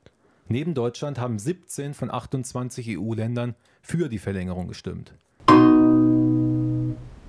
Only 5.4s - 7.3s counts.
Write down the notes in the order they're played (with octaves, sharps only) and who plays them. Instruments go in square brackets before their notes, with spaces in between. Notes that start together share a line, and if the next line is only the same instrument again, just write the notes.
[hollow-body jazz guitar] B2 D#4 C6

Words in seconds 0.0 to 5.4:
Neben Deutschland haben 17 von 28 EU-Ländern für die Verlängerung gestimmt.